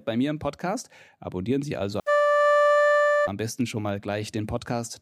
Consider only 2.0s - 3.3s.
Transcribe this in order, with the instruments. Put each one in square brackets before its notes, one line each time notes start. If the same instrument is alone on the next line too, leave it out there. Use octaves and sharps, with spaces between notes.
[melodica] D5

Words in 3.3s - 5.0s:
am besten schon mal gleich den Podcast,